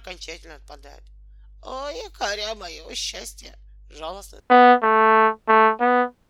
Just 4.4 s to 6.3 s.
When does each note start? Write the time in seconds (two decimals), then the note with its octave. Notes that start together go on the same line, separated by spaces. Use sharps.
4.50 B3
4.83 A3
5.48 A3
5.81 B3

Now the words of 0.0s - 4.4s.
окончательно отпадает. Ой, якоря мое счастье! Жалостно